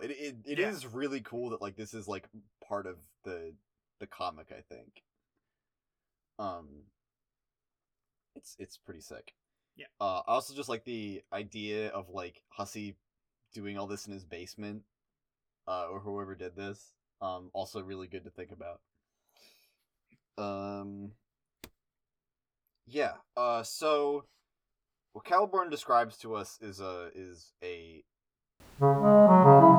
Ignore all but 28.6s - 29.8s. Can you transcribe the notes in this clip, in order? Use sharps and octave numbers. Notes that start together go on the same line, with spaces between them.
C#3
G#3
F#3
C#3
E4